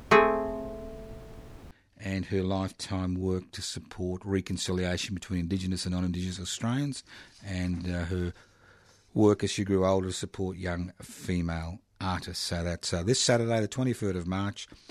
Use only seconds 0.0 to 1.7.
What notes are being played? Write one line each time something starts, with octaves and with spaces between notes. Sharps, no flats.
A3 C4 G#4